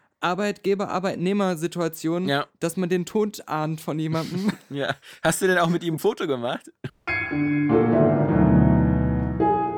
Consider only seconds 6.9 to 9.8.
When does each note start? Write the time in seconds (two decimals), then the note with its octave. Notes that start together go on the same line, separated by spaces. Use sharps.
7.07 G#6 C7 C#7 D#7
7.31 D3
7.69 A#2 F#4 A4
7.92 G1 G#2 D#3 D5 E5
8.28 D2 B2 E3 F#3 D#4
9.40 G#4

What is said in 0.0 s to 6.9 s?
Arbeitgeber-Arbeitnehmer-Situation, Ja. dass man den Tod ahnt von jemandem. Ja. Hast du denn auch mit ihm ein Foto gemacht